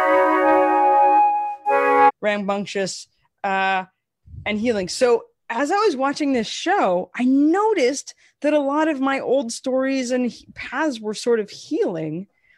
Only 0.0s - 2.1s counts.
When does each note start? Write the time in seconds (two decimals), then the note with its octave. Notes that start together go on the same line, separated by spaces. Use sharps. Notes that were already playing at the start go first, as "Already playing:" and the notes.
Already playing: D#4 F#4 C#5 B5
0.42 G#5
1.66 C#4 G#4 B4 G#5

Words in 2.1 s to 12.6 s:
rambunctious uh and healing so as i was watching this show i noticed that a lot of my old stories and paths were sort of healing